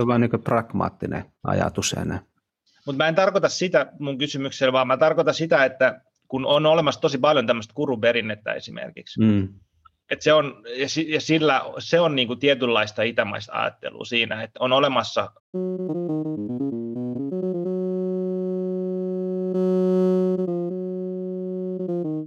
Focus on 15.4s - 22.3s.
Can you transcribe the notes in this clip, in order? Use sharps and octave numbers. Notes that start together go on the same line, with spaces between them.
F#3
F#3
D#3
F3
D#3
D#3
G#2
B2
C#3
A#2
B2
B2
C#3
F#3
F#3
F3
F#3
F#3
F#3
F3
F#3
F#3
F3
D#3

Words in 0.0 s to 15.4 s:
ole vain niin pragmaattinen ajatus enää. Mutta mä en tarkoita sitä mun kysymyksellä, vaan mä tarkoitan sitä, että kun on olemassa tosi paljon tämmöistä kuruperinnettä esimerkiksi, mm. Et se on, ja sillä, se on niin kuin tietynlaista itämaista ajattelua siinä, että on olemassa